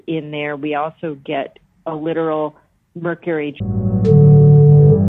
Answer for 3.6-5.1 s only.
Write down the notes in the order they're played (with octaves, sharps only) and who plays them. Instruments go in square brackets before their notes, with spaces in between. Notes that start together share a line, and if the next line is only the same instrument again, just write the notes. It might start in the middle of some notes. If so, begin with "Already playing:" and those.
Already playing: [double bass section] A1 G2 F#3
[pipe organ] D3
[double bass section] A1 G2 E3 G3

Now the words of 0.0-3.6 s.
in there, we also get a literal Mercury